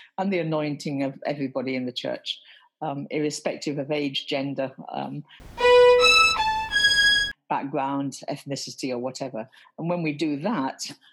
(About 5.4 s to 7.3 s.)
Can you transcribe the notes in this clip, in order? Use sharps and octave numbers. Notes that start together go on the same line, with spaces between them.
B4
E6
A5
G#6